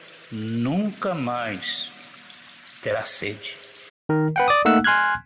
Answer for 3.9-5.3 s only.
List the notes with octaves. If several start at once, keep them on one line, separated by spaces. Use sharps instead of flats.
D#3 A#4
B4 F#5 G5
D5 D6 D#6
A3 A#3 D#4 F#5 E6 F#6
G#5 C6 F6 F#6 G#6